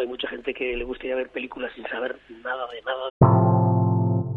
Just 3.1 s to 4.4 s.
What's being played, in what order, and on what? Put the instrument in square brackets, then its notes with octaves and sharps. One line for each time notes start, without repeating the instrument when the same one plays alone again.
[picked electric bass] A2 C3 F3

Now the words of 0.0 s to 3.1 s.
Hay mucha gente que le gusta ir a ver películas sin saber nada de nada